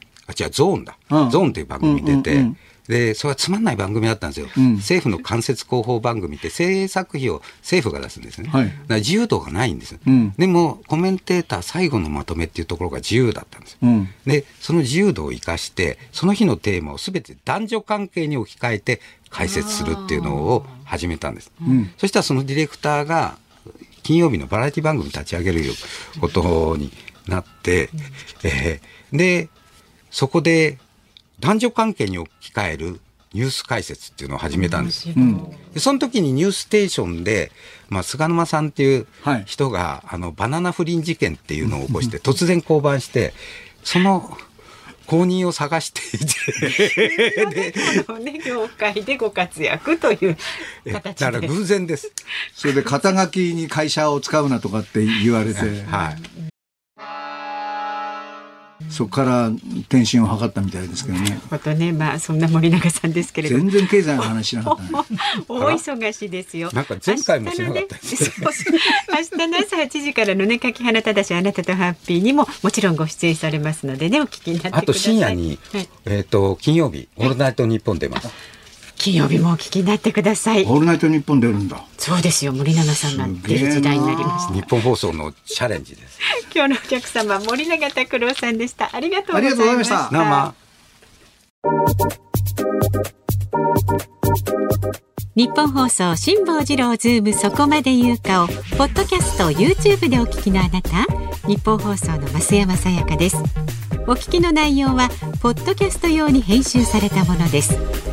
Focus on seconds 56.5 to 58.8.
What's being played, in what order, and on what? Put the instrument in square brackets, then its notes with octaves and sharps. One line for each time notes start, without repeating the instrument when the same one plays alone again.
[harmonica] D3 G#3 A3 [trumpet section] G#5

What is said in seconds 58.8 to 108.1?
そこから転身を図ったみたいですけどね。ことね、まあそんな森永さんですけれども。全然経済の話しなかったね。大忙しですよ。なんか前回もしなかったですね 明日の朝8時からのね、柿花ただしあなたとハッピーにももちろんご出演されますのでね、お聞きになってください。あと深夜に、はいえっ、と、金曜日、オールナイトニッポン出ます。金曜日もお聞きになってください。オールナイトニッポン出るんだ。そうですよ、森永さんなんていう時代になりました。日本放送のチャレンジです。今日のお客様、森永卓郎さんでした。ありがとうございました。ありがとうございました生。ニッポン放送辛坊治郎ズームそこまで言うかをポッドキャスト YouTube でお聞きのあなた ニッポン放送の増山さやかですお聞きの内容はポッドキャスト用に編集されたものです。